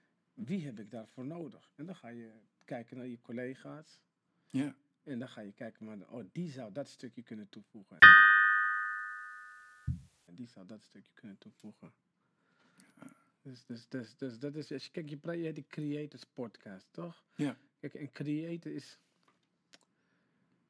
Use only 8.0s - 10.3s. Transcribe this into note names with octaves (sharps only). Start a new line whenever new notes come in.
D#6 F#6 G6 A6 A#6